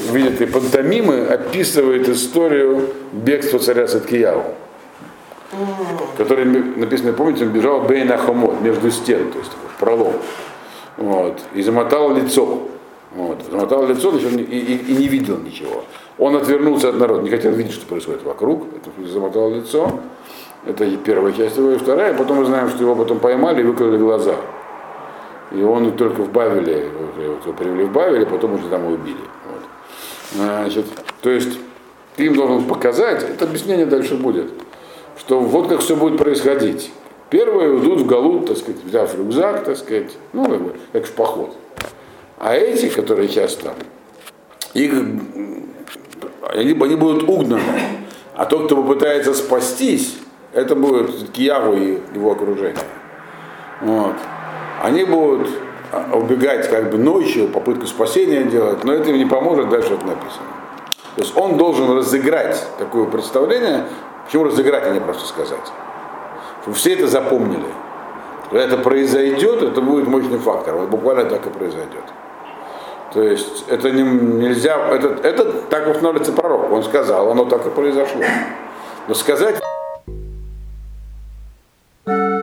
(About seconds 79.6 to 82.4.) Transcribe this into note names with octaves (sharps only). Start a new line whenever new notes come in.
C#5 D#5 A#5
G#1
G3 C#4 A4 F#5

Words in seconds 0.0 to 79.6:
в виде этой пантомимы описывает историю бегства царя Садкияву, который написано, помните, он бежал Бейна Хамот, между стен, то есть в пролом, вот, и замотал лицо. Вот, замотал лицо и, и, и не видел ничего. Он отвернулся от народа, не хотел видеть, что происходит вокруг, это замотал лицо. Это первая часть его, и вторая. Потом мы знаем, что его потом поймали и выкрыли глаза. И он только в Бавеле, его привели в Бавеле, потом уже там его убили. Вот. Значит, то есть ты им должен показать, это объяснение дальше будет, что вот как все будет происходить. Первые идут в Галут, так сказать, взяв рюкзак, так сказать, ну, как, бы, как в поход. А эти, которые сейчас там, их, они, они будут угнаны. А тот, кто попытается спастись, это будет Кияву и его окружение. Вот они будут а, убегать как бы ночью, попытку спасения делать, но это им не поможет, дальше это написано. То есть он должен разыграть такое представление, почему разыграть, а не просто сказать. Чтобы все это запомнили. Когда это произойдет, это будет мощный фактор. Вот буквально так и произойдет. То есть это не, нельзя, это, это так устанавливается пророк. Он сказал, оно так и произошло. Но сказать,